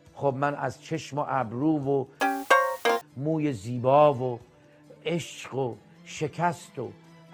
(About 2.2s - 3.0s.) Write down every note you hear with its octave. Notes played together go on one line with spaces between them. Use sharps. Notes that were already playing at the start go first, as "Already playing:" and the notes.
C#4 G4
C5 C#5 F5 A#5
A#3 C4 F4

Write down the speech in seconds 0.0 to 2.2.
خب من از چشم و ابرو و